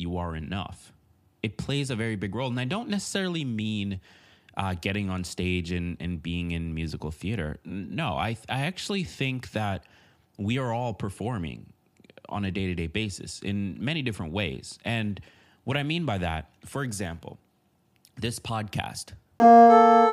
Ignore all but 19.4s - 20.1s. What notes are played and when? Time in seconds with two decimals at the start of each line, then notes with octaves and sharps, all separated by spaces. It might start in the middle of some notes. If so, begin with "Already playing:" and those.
Already playing: A#3
19.69 A4